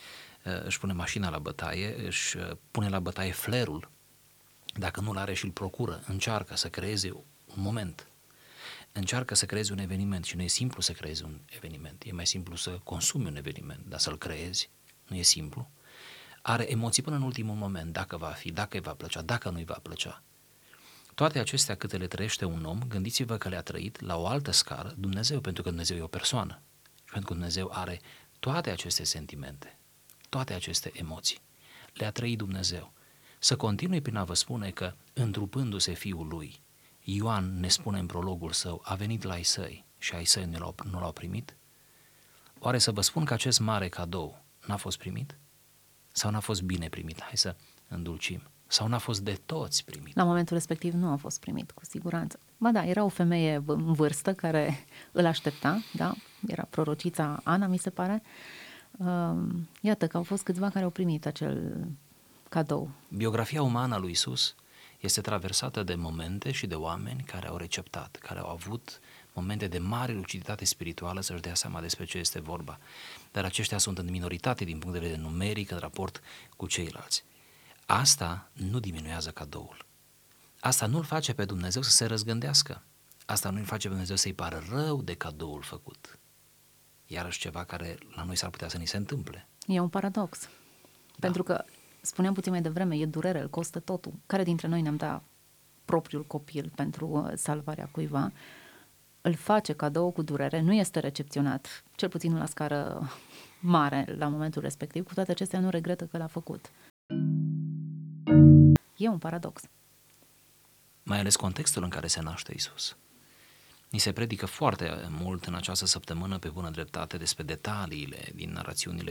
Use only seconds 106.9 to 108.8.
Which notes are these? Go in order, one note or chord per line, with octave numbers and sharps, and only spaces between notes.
D#3 G3 C4 E4
F#2 D3 F3 A#3 D#4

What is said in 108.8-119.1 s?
E un paradox. Mai ales contextul în care se naște Isus. Ni se predică foarte mult în această săptămână pe bună dreptate despre detaliile din narațiunile